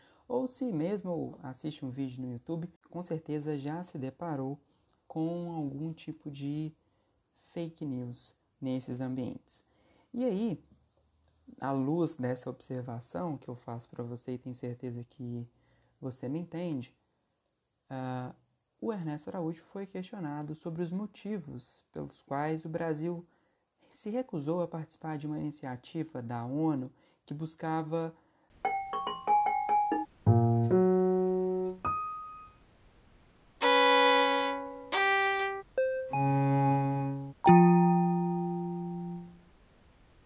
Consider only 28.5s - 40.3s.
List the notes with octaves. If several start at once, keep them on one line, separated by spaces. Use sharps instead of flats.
G5
C#6
C6
G#5
G5
G#5
D#4
A#2
F#3
D#6
C#4 B4
G4
C5
C#3 G#5
F3 F4 G5 A#5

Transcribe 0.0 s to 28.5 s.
ou se mesmo assiste um vídeo no YouTube, com certeza já se deparou com algum tipo de fake news nesses ambientes. E aí, à luz dessa observação que eu faço para você e tenho certeza que você me entende, uh, o Ernesto Araújo foi questionado sobre os motivos pelos quais o Brasil se recusou a participar de uma iniciativa da ONU que buscava